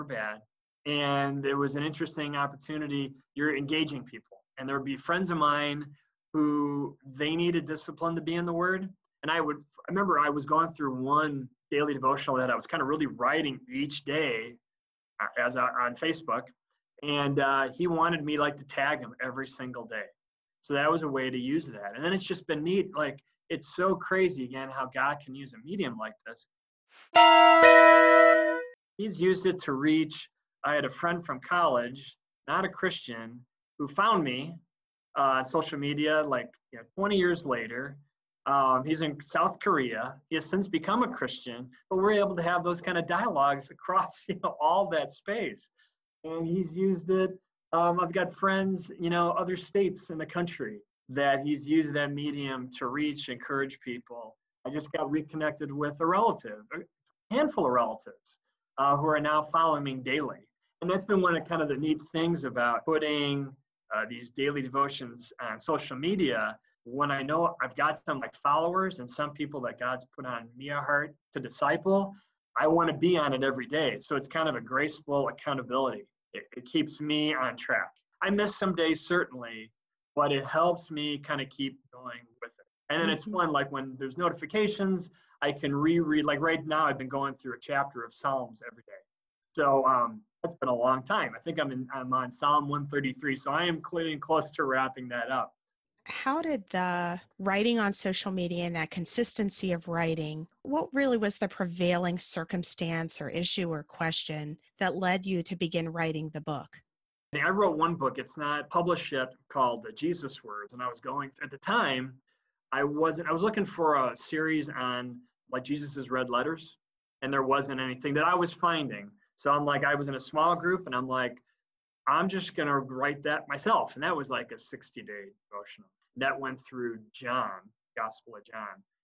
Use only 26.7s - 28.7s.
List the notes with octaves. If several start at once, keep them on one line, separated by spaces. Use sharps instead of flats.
E4 E5 F5 A#5
B4 D#5 A#6 D#7